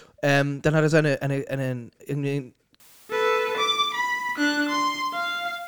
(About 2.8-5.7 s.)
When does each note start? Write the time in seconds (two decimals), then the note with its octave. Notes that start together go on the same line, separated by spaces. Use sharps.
3.10 A4 B4
3.57 D6
3.94 B5
4.37 D4 F#6
4.69 C6
5.13 F5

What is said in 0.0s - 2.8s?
ähm, dann hat er so eine, eine, eine irgendwie